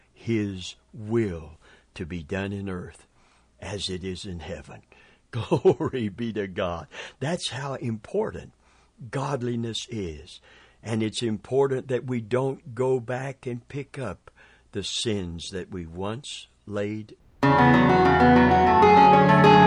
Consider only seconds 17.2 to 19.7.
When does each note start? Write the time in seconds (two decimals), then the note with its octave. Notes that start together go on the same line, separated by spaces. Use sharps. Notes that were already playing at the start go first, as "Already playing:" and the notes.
17.43 E2 C#3 E3
17.58 B3
17.74 F#3
17.89 F#4
18.05 C#3
18.20 B3
18.36 F#3
18.51 F#4
18.67 F#2 F#3 A3
18.82 G#4
18.97 D3 C#4
19.13 C#5
19.28 D3 A3
19.44 G#4